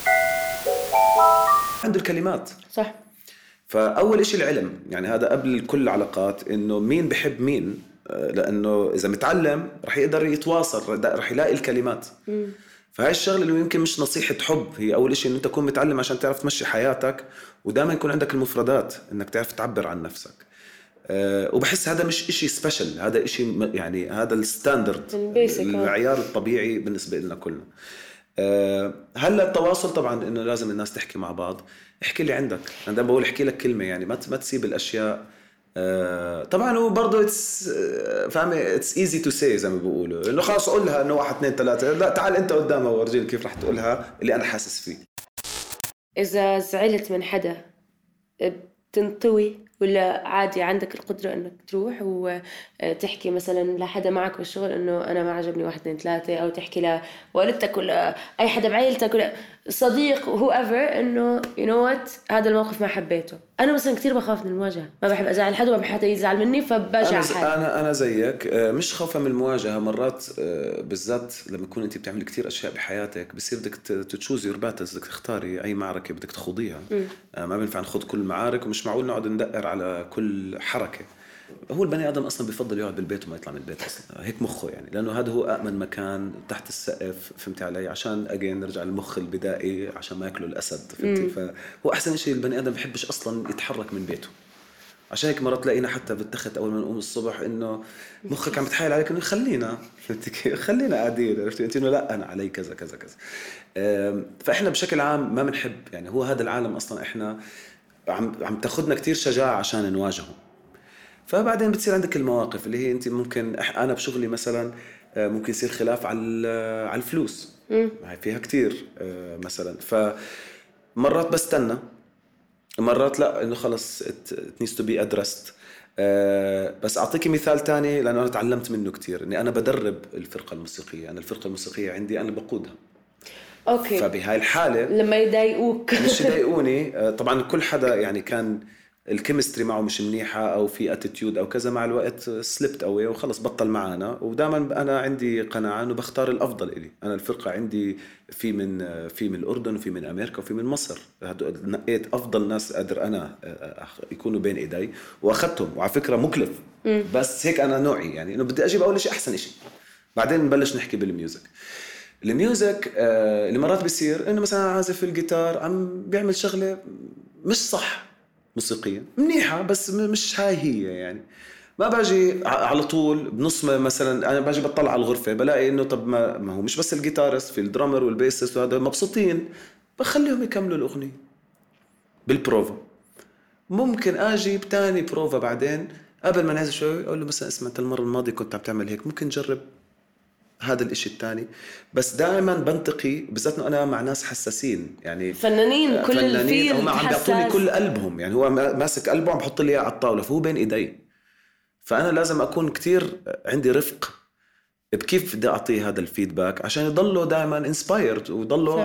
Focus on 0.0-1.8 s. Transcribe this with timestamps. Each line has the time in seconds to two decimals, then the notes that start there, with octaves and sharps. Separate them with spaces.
0.06 E5 F#5 F#6 B6 C7
0.65 G#4 A#4 B4 C#5 F#5
0.92 E5 G5 A5 D7
1.16 A4 E5 G5 B5 E6
1.47 D6 A#6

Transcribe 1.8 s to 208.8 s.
عنده الكلمات. صح. فأول شيء العلم. يعني هذا قبل كل العلاقات إنه مين بحب مين. آه، لأنه إذا متعلم رح يقدر يتواصل رح يلاقي الكلمات. فهاي الشغلة اللي يمكن مش نصيحة حب. هي أول شيء إنه أنت تكون متعلم عشان تعرف تمشي حياتك ودائما يكون عندك المفردات إنك تعرف تعبر عن نفسك. وبحس هذا مش إشي special هذا إشي يعني هذا ال standard ال basic، آه. المعيار الطبيعي بالنسبة لنا كلنا. أه هلا التواصل طبعا إنه لازم الناس تحكي مع بعض؟ احكي لي عندك. أنا دائما بقول احكي لك كلمة يعني ما ما تسيب الأشياء. آه، طبعا هو برضه it's فاهمة؟ it's easy to say زي ما بيقولوا. إنه خلاص قولها إنه واحد اثنين ثلاثة. لا تعال أنت قدامها ورجيني كيف رح تقولها اللي أنا حاسس فيه. إذا زعلت من حدا بتنطوي؟ ولا عادي عندك القدرة إنك تروح وتحكي مثلا لحدا معك بالشغل إنه أنا ما عجبني واحد اثنين ثلاثة أو تحكي لوالدتك ولا أي حدا بعيلتك ولا صديق whoever إنه you know what هذا الموقف ما حبيته. أنا مثلا كثير بخاف من المواجهة. ما بحب أزعل حدا وما بحب حدا يزعل مني أنا ز- حالي. أنا أنا زيك. آه، مش خوفا من المواجهة. مرات آه، بالذات لما تكون أنت بتعمل كتير أشياء بحياتك بصير بدك choose your battles بدك تختاري أي معركة بدك تخوضيها. آه، ما بينفع نخوض كل المعارك ومش معقول نقعد ندقر على كل حركة. هو البني آدم أصلا بفضل يقعد بالبيت وما يطلع من البيت أصلا. هيك مخه يعني. لأنه هذا هو آمن مكان تحت السقف فهمتي علي؟ عشان again نرجع للمخ البدائي عشان ما ياكله الأسد فهمتي فهو أحسن شيء البني آدم بحبش أصلا يتحرك من بيته. عشان هيك مرات تلاقينا حتى بالتخت أول ما نقوم الصبح إنه مخك عم بتحايل عليك إنه خلينا كيف؟ خلينا قاعدين عرفتي أنت إنه لا أنا علي كذا كذا كذا. فإحنا بشكل عام ما بنحب يعني هو هذا العالم أصلا إحنا عم عم تاخذنا كثير شجاعة عشان نواجهه. فبعدين بتصير عندك المواقف اللي هي أنت ممكن أنا بشغلي مثلا آه، ممكن يصير خلاف على ال- على الفلوس. هاي فيها كثير مثلا. فمرات بستنى مرات لا إنه خلص to be addressed. آه، بس اعطيكي مثال تاني لأنه أنا تعلمت منه كثير إني أنا بدرب الفرقة الموسيقية. أنا الفرقة الموسيقية عندي أنا بقودها. Okay. فبهاي الحالة لما يضايقوك. مش يضايقوني آه، طبعا كل حدا يعني كان ال chemistry معه مش منيحة أو في attitude أو كذا مع الوقت سلبت قوي وخلص بطل معنا ودائما أنا عندي قناعة إنه بختار الأفضل إلي. أنا الفرقة عندي في من في من الأردن وفي من أمريكا وفي من مصر. نقيت أفضل ناس قادر أنا يكونوا بين إيدي. وأخذتهم وعلى فكرة مكلف. بس هيك أنا نوعي يعني إنه بدي أجيب أول شيء أحسن شيء بعدين نبلش نحكي بال music. ال music آه، اللي مرات بيصير إنه مثلا عازف الجيتار عم بيعمل شغلة مش صح. موسيقيا منيحة بس مش هاي هي يعني. ما باجي على طول بنص مثلا أنا باجي بطلع على الغرفة بلاقي إنه طب ما, ما هو مش بس ال guitarist في ال drummer وال bassist وهذا مبسوطين. بخليهم يكملوا الأغنية بالبروفا. ممكن آجي بتاني بروفا بعدين قبل ما نعزف شوي أقول له مثلا اسمع انت المره الماضيه كنت عم تعمل هيك ممكن نجرب؟ هذا الإشي الثاني بس دائما بنتقي بالذات إنه أنا مع ناس حساسين يعني فنانين كل فنانين هم عم بيعطوني. كل قلبهم يعني هو ما- ماسك قلبه عم بحط لي إياه على الطاولة فهو بين إيدي فأنا لازم أكون كتير عندي رفق بكيف بدي أعطيه هذا ال feedback عشان يضله دائما inspired ويضله.